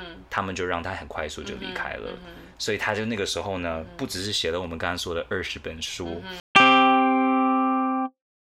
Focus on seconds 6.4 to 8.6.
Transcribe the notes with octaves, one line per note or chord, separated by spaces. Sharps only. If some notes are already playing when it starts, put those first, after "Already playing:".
C4 G4